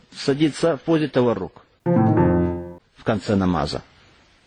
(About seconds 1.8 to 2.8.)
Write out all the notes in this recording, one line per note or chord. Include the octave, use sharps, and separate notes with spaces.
F3
A2
D#3
F2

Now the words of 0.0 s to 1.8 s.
садится в позе таварук